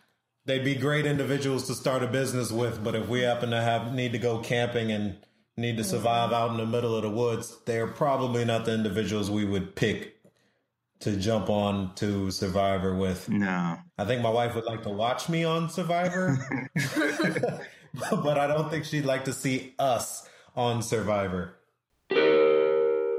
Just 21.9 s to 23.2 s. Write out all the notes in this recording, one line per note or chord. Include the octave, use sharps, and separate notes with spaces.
G4 A#4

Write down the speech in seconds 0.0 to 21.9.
they'd be great individuals to start a business with, but if we happen to have need to go camping and need to survive out in the middle of the woods, they're probably not the individuals we would pick to jump on to Survivor with. No. I think my wife would like to watch me on Survivor, but I don't think she'd like to see us on Survivor.